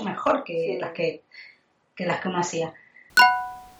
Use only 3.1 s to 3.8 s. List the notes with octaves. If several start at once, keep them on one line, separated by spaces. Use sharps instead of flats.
F#5 B5 F#6